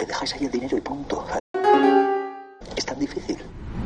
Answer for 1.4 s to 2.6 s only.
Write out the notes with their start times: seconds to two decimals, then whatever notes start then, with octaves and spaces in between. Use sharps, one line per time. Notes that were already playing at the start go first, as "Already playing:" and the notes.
1.54 F#4
1.64 G#4
1.73 C#4
1.83 G4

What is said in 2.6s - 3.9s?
¿Es tan difícil?